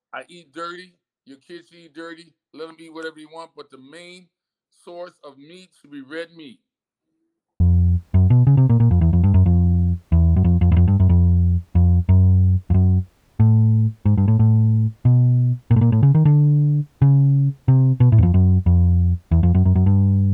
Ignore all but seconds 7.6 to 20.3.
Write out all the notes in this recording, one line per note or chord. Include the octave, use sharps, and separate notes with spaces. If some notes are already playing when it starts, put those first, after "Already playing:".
Already playing: F2
F#2
B2
C#3
C3
A#2
A#2
F2
E2
F2
G2
F#2
F2
E2
F#2
F2
F2
E2
F2
G2
F#2
F2
F2
F#2
F2
F#2
A2
G#2
G2
A2
A2
B2
A#2
A2
A#2
A2
C#3
D#3
D3
C#3
C3
B2
A2
E2
F2
F#2
F2
E2
F2
F#2
F#2
F#2
G2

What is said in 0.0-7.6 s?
I eat dirty. Your kids should eat dirty. Let them eat whatever you want. But the main source of meat should be red meat.